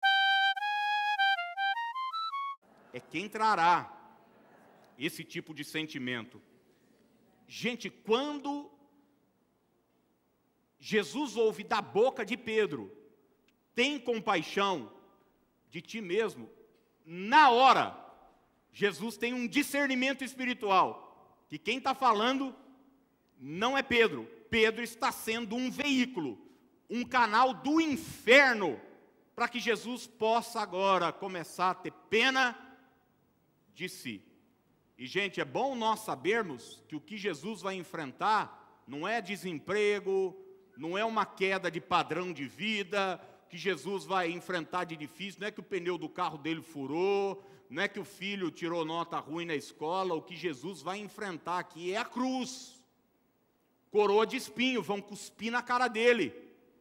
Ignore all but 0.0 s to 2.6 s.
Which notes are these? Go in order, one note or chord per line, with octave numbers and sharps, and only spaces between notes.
G5
G5
G#5
G5
F5
G5
A#5
C6
E6
C#6